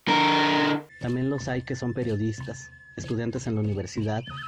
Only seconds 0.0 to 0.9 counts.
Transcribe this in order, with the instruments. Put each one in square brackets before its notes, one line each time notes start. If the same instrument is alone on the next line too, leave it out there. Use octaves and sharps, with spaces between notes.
[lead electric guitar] D3 A#4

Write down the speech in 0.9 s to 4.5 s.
También los hay que son periodistas, estudiantes en la universidad